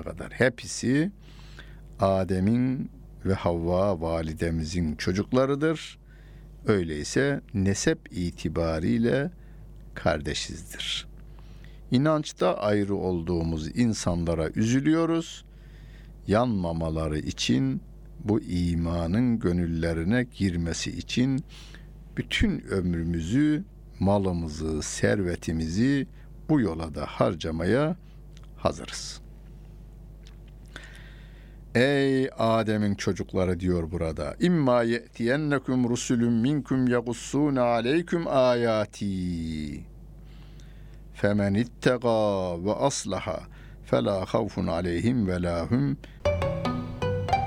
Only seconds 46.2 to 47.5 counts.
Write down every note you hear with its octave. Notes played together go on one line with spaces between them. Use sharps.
F2 G#2 F3 D5
G#1 C3 E3 C#5
B3
G2 D#3 F#3 B4
F#1 D#2 A#2 F5 G5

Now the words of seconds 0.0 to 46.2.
kadar hepsi Adem'in ve Havva validemizin çocuklarıdır. Öyleyse nesep itibariyle kardeşizdir. İnançta ayrı olduğumuz insanlara üzülüyoruz. Yanmamaları için bu imanın gönüllerine girmesi için bütün ömrümüzü, malımızı, servetimizi bu yola da harcamaya hazırız. Ey Adem'in çocukları diyor burada. İmma ye'tiyennekum rusulun minkum yagussuna aleyküm ayati. Femen ittega ve aslaha fela havfun aleyhim ve lahum